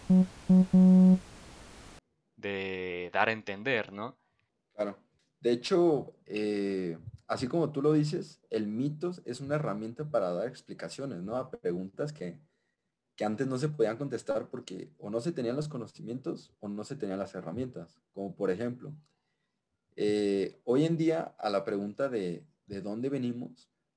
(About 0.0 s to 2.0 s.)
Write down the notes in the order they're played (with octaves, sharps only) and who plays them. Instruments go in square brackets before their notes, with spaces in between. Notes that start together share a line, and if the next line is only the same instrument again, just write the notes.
[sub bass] F#3
F#3
F#3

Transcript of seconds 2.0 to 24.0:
de dar a entender, ¿no? Claro. De hecho, eh, así como tú lo dices, el mitos es una herramienta para dar explicaciones, ¿no? A preguntas que, que antes no se podían contestar porque o no se tenían los conocimientos o no se tenían las herramientas. Como por ejemplo, Eh, hoy en día, a la pregunta de, de dónde venimos,